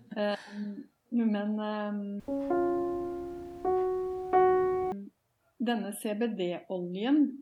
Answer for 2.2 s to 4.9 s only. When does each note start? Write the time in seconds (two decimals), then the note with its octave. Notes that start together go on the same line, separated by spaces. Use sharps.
2.28 C#4
2.50 F4
3.65 F#4
4.33 F#4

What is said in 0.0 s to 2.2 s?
Men